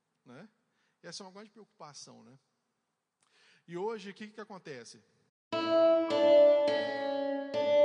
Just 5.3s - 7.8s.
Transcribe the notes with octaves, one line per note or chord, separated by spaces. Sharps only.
E4
D4
C#4
D4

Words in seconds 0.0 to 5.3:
né? E essa é uma grande preocupação, né? E hoje, o que, que acontece?